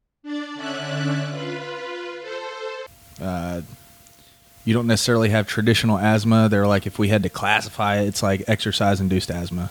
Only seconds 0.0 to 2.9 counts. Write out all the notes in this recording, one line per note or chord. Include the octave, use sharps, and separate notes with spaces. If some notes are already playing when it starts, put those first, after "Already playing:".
D4 D5
D3 C#4 D5 E5 F#6
F4 B4
A4 C5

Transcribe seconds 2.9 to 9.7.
Uh, you don't necessarily have traditional asthma. They're like, if we had to classify it, it's like exercise induced asthma.